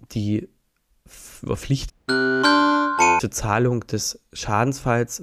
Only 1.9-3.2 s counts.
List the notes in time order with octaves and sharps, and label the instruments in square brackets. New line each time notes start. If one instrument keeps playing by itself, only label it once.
[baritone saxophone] C3 [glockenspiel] F6 F#6
[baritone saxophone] D4 [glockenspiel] C6 F6 G6
[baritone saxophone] F2 [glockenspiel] A5 C#7 D#7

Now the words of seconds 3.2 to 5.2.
zur Zahlung des Schadensfalls,